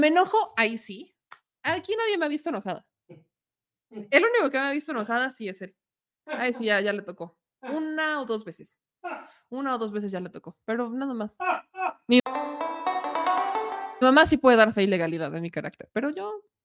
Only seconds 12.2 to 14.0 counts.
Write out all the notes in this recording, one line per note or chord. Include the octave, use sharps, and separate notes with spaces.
C4
D4
E4
F#4
D4
E4
F#4
G4
A4
G4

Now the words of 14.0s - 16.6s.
mamá sí puede dar fe y legalidad de mi carácter, pero yo